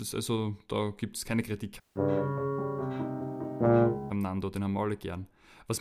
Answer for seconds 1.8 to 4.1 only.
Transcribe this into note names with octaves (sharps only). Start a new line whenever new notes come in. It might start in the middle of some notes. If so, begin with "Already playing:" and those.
G2 C#3
C#3
C#3
G3
C3
D#4
C3
D#4
C#2 A#2
G#3